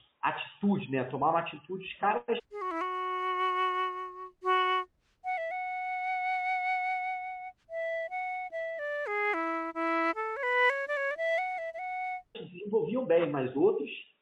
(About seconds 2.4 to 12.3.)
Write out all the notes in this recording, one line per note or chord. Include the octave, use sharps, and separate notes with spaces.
G#4
F#4
E4
F#4
F#4
F#5
E5
F#5
E5
F#5
E5
D5
G#4
E4
E4
A4
C#5
B4
C#5
D5
C#5
D5
E5
F#5
E5
E5
F#5